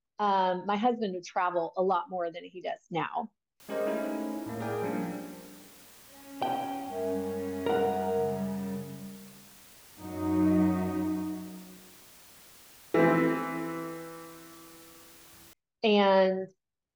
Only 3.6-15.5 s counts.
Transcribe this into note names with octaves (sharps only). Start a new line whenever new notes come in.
G#3 C#4 G4 A#4 C5 D#5
A3 C#4 D#4 E4
A2 A#3
G#4 A#4 D5 G5 G#5
F3 G3 A#3 C#4 D4
C#4
G5
F#2 G3 G#3 C#4
A#4 F#5
C#3 G3
F#2 F#3 D#4
E3 C4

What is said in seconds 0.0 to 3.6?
um, my husband would travel a lot more than he does now.